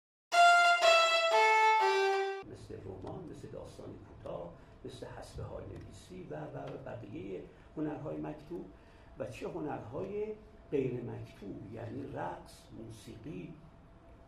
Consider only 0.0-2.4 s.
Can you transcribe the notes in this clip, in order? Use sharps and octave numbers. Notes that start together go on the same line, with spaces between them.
F5
E5
A4
G4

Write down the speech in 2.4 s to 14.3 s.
مثل رمان مثل داستان کوتاه مثل حسب حال نویسی و و بقیه هنرهای مکتوب. و چه هنرهای غیر مکتوب یعنی رقص موسیقی